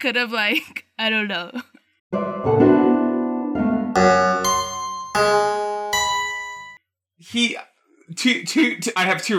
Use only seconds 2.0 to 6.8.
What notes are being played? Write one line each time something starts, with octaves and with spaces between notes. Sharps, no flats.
B4 C5 D5 E5
D2 A#2 C#3 A4 F#5
B3 D4 E4 F#4 B4 C5
A3 B3 D#5 F5
F#2
C6
G#3
B5